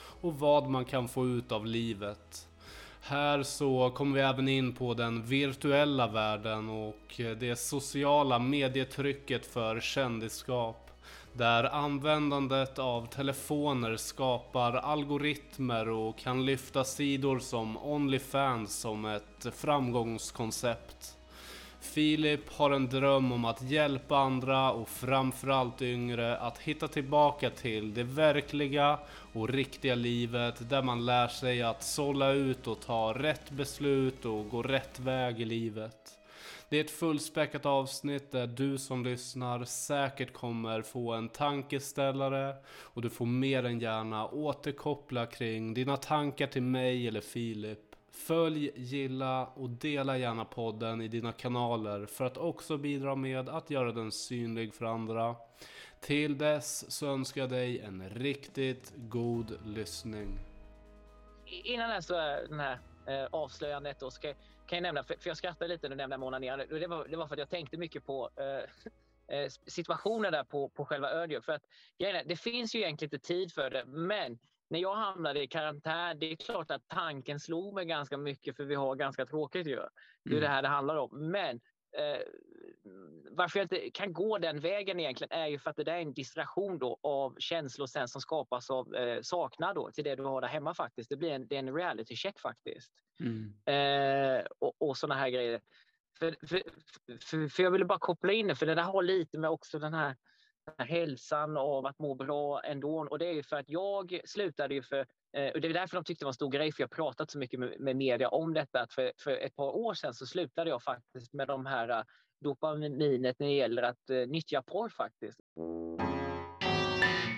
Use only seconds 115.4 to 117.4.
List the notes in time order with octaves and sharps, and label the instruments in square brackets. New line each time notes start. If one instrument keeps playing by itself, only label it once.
[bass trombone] E2
[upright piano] F2 F3 [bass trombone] C#3
[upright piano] G#1 E2 [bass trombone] F#3 [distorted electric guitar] G4
[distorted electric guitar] A#2 F3 [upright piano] B5 [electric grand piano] A6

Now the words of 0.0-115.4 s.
och vad man kan få ut av livet. Här så kommer vi även in på den virtuella världen och eh, det sociala medietrycket för kändisskap. Där användandet av telefoner skapar algoritmer och kan lyfta sidor som Onlyfans som ett framgångskoncept. Filip har en dröm om att hjälpa andra och framförallt yngre att hitta tillbaka till det verkliga och riktiga livet där man lär sig att sålla ut och ta rätt beslut och gå rätt väg i livet. Det är ett fullspäckat avsnitt där du som lyssnar säkert kommer få en tankeställare och du får mer än gärna återkoppla kring dina tankar till mig eller Filip. Följ, gilla och dela gärna podden i dina kanaler för att också bidra med att göra den synlig för andra. Till dess så önskar jag dig en riktigt god lyssning. Innan den, så, den här eh, avslöjandet då, ska, kan jag nämna, för, för jag skrattade lite när du nämnde Mona Nia. Det var, det var för att jag tänkte mycket på eh, eh situationen där på, på själva ön. För att det finns ju egentligen inte tid för det, men när jag hamnade i karantän, det är klart att tanken slog mig ganska mycket för vi har ganska tråkigt ju. Det är mm. det här det handlar om. Men eh, varför jag inte kan gå den vägen egentligen är ju för att det där är en distraktion då av känslor sen som skapas av eh, saknad då till det du har där hemma faktiskt. Det blir en, det är en reality check faktiskt. Mm. Eh, och, och sådana här grejer. För, för, för, för, jag ville bara koppla in det, för det där har lite med också den här hälsan av att må bra ändå. Och det är ju för att jag slutade ju för eh, och det är därför de tyckte det var en stor grej, för jag har pratat så mycket med, med media om detta. Att för, för ett par år sedan så slutade jag faktiskt med de här eh, dopaminet när det gäller att uh, nyttja porr faktiskt.